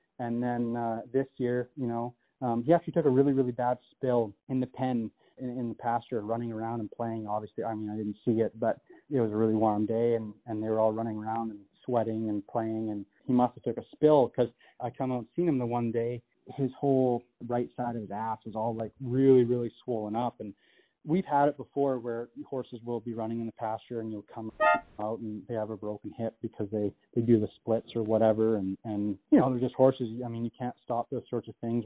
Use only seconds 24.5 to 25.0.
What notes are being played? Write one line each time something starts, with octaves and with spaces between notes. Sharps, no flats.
D#5 F5 A5